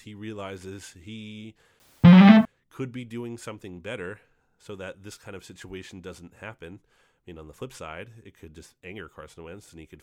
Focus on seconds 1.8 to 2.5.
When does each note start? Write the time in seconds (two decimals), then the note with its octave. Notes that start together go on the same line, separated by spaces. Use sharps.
2.04 F3
2.12 F#3
2.21 G3
2.29 A3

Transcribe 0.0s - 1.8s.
He realizes he